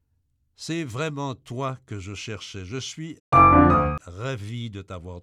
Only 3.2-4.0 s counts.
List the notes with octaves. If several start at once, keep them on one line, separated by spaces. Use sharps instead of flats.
F#1 D6
F2 D3 F3
D2 D#6